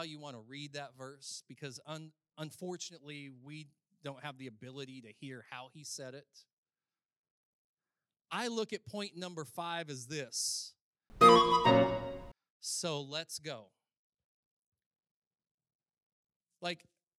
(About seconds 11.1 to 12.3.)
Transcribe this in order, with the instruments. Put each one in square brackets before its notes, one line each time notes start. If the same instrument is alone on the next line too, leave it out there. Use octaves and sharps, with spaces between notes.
[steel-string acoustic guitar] F3 A#3 F4 [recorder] D#6
[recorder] B5
C#6
B5
[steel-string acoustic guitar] A#2 F#3 C#4 [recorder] A#5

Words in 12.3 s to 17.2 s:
so let's go. Like,